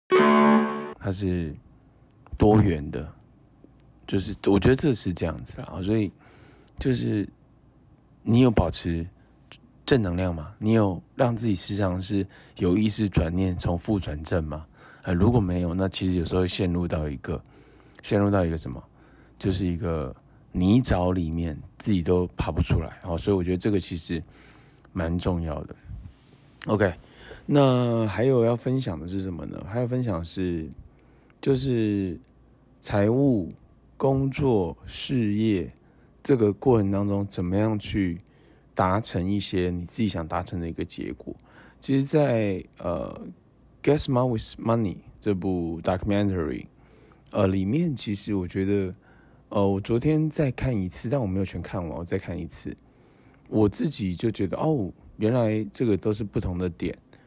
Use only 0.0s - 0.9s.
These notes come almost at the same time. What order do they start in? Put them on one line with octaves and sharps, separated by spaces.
F#4 A4 A3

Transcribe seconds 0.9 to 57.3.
它是多元的，就是我觉得这是这样子啊。所以就是你有保持。正能量嘛，你有让自己时常是有意识转念从负转正吗？呃，如果没有，那其实有时候会陷入到一个，陷入到一个什么，就是一个泥沼里面，自己都爬不出来。好，所以我觉得这个其实蛮重要的。OK，那还有要分享的是什么呢？还要分享是，就是财务、工作、事业这个过程当中，怎么样去。达成一些你自己想达成的一个结果。其实在，呃《Get Smart with Money》这部 documentary，呃，里面其实我觉得，呃，我昨天再看一次，但我没有全看完，我再看一次，我自己就觉得，哦，原来这个都是不同的点。